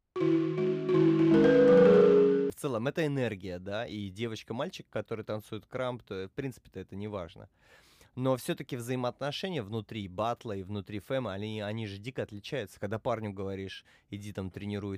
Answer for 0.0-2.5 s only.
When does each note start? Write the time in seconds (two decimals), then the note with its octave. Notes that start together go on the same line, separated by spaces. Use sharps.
0.16 F#4
0.21 D#3 E4
0.58 G#3 C#4 F#4
0.89 F#4
0.94 D#3 E4
1.19 E4
1.31 G#3 C#4 A#4
1.44 B4
1.68 F#3 B4
1.77 A#4
1.85 G#4
1.94 A#4
2.05 C#4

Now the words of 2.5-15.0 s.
в целом, это энергия, да, и девочка-мальчик, который танцует крамп, то, в принципе-то, это не важно. Но все-таки взаимоотношения внутри батла и внутри фэма, они, они же дико отличаются. Когда парню говоришь, иди там тренируй